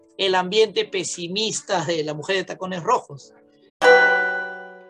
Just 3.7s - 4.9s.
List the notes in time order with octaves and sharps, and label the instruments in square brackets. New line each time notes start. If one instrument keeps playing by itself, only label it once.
[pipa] F#3 G4 B4